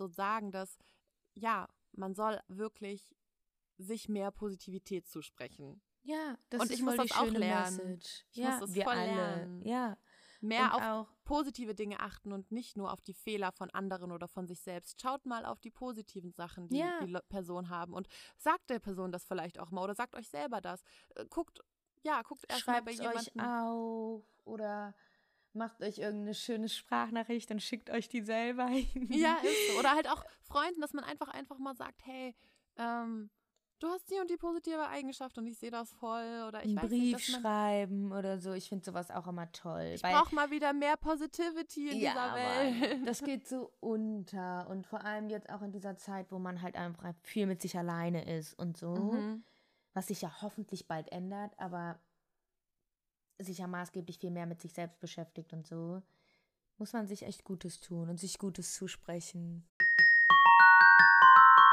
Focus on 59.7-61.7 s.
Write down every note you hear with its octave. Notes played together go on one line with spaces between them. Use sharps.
A#6
A#6
C#6
A#5
F#6
G6
A6
C6
E6
C#6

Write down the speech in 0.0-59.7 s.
so sagen, dass ja, man soll wirklich sich mehr Positivität zusprechen. Ja, das und ist ich muss das auch lernen. Message. Ich ja, muss das wir voll alle. lernen. Ja. Mehr und auf auch positive Dinge achten und nicht nur auf die Fehler von anderen oder von sich selbst. Schaut mal auf die positiven Sachen, die Ja. die Person haben und sagt der Person das vielleicht auch mal oder sagt euch selber das. Äh, Guckt, ja, guckt erst mal schreibt bei es euch jemandem. auf oder macht euch irgendeine schöne Sprachnachricht und schickt euch die selber hin. Ja, ist so. Oder halt auch Freunden, dass man einfach einfach mal sagt, hey, ähm, du hast die und die positive Eigenschaft und ich sehe das voll oder ich einen weiß Brief nicht, dass man, schreiben oder so. Ich finde sowas auch immer toll. ich brauche mal wieder mehr Positivity in ja, dieser Mann, Welt. das geht so unter. Und vor allem jetzt auch in dieser Zeit, wo man halt einfach viel mit sich alleine ist und so. Mhm. Was sich ja hoffentlich bald ändert, aber sich ja maßgeblich viel mehr mit sich selbst beschäftigt und so. Muss man sich echt Gutes tun und sich Gutes zusprechen.